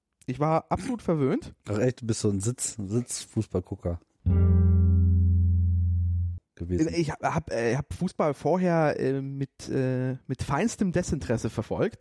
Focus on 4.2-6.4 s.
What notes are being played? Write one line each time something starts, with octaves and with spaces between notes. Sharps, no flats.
F2 G3